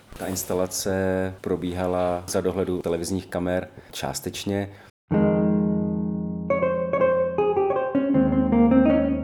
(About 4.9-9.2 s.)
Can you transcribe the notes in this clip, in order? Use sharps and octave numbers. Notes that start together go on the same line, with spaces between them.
F2 D#3 G#3
C#5
C5
C#5
C5
G#4
G4
C#5
C5
C#4
D#2 D#3 G#3 C4
C4
A#3
C4
D#4
C#4